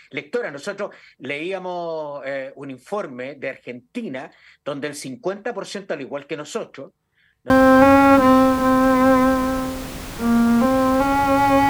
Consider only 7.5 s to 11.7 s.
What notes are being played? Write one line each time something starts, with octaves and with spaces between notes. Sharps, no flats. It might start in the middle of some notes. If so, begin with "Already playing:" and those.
Already playing: C4
C#4
C4
C4
A#3
C4
C#4